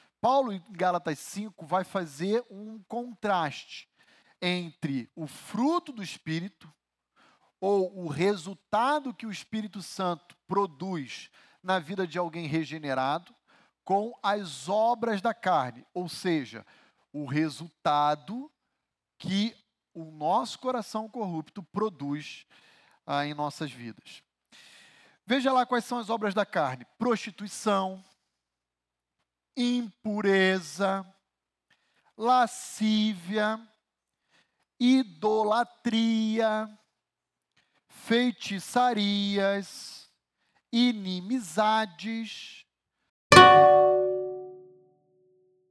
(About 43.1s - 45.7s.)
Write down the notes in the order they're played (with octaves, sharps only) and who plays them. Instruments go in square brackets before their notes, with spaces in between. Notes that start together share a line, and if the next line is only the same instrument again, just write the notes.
[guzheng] F#4 D5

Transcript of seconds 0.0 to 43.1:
Paulo, em Gálatas 5, vai fazer um contraste entre o fruto do Espírito, ou o resultado que o Espírito Santo produz na vida de alguém regenerado, com as obras da carne, ou seja, o resultado que o nosso coração corrupto produz ah, em nossas vidas. Veja lá quais são as obras da carne: prostituição, impureza, lascívia, idolatria, feitiçarias, inimizades,